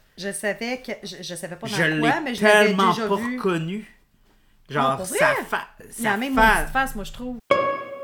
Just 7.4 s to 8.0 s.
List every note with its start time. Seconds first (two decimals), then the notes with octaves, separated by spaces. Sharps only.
7.51 C#5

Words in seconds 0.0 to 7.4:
je savais que... Je, je savais pas dans je quoi, l'ai mais je l'avais tellement déjà pas vu. reconnu. Genre, sa, fa- Il a sa même face. face, moi, je trouve.